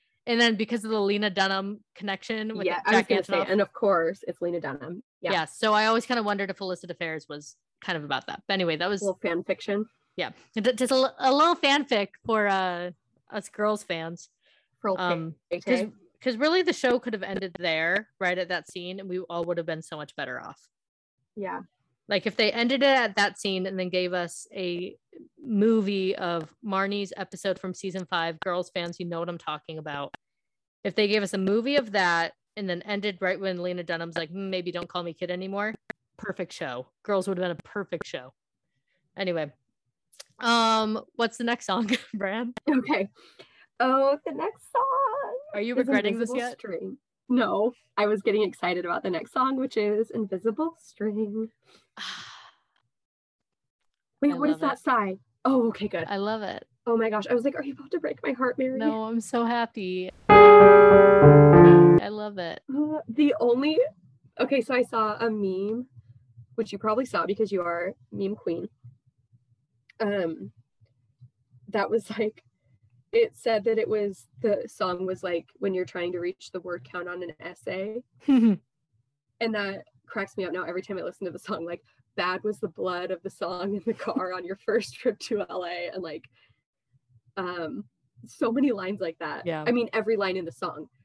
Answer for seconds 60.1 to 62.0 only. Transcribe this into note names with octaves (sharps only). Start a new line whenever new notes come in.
G3 G#4
G3
G3
D3
F3